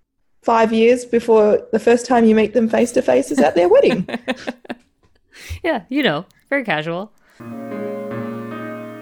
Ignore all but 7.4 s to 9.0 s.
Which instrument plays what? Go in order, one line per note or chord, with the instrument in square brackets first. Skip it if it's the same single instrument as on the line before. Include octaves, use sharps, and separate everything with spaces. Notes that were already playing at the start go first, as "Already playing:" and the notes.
Already playing: [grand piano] A#2 D#4
[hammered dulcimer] C#3
[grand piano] G#3
A#2
D#4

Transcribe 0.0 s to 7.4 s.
five years before the first time you meet them face to face is at their wedding. yeah, you know, very casual.